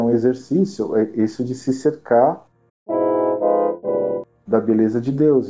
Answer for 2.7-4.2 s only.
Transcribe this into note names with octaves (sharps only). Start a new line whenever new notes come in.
G#2 B2 G#3 E4
F2 G#3 D#4 F4 B4
G#1 C#2 A#2 G3 B4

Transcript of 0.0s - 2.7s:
um exercício, é isso de se cercar